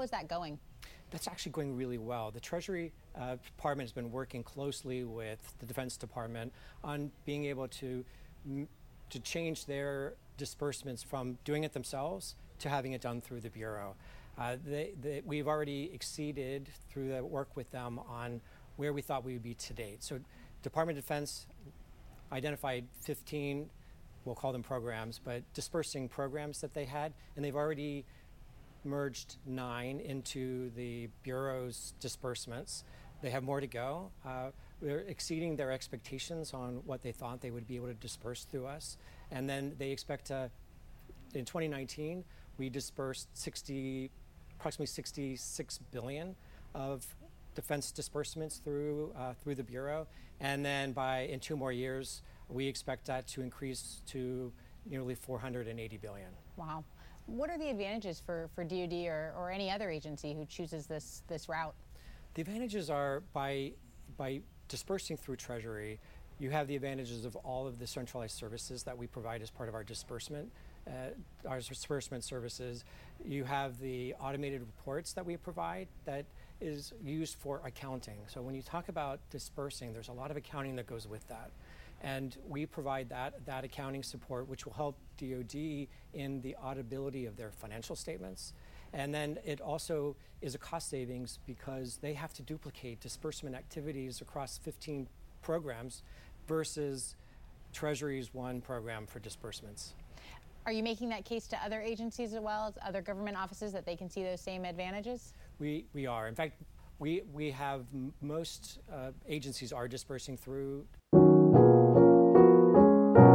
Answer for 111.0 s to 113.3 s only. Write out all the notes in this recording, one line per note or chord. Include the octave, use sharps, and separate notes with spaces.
D#3 F#3 C#4 F#4
B2 A#3 F4 G#4 B4
F3 A#3 C#4 F4 A#4
F3 B3 F#4 A#4
G#3 C#4 G#4
B2 F#3 C#4 F4 A#4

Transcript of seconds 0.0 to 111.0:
is that going? That's actually going really well. The Treasury uh, Department has been working closely with the Defense Department on being able to to change their disbursements from doing it themselves to having it done through the Bureau. Uh, they, they, we've already exceeded through the work with them on where we thought we would be to date. So, Department of Defense identified 15, we'll call them programs, but dispersing programs that they had, and they've already merged nine into the Bureau's disbursements. They have more to go. Uh, we're exceeding their expectations on what they thought they would be able to disperse through us. And then they expect to, in 2019, we dispersed 60, approximately 66 billion of defense disbursements through uh, through the bureau, and then by in two more years, we expect that to increase to nearly 480 billion. Wow. What are the advantages for, for DoD or, or any other agency who chooses this this route? The advantages are by by dispersing through Treasury, you have the advantages of all of the centralized services that we provide as part of our disbursement. Uh, our disbursement services. You have the automated reports that we provide that is used for accounting. So when you talk about dispersing, there's a lot of accounting that goes with that. And we provide that, that accounting support, which will help DoD in the audibility of their financial statements. And then it also is a cost savings because they have to duplicate disbursement activities across 15 programs versus Treasury's one program for disbursements. Are you making that case to other agencies as well as other government offices that they can see those same advantages? We, we are. In fact, we, we have most uh, agencies are dispersing through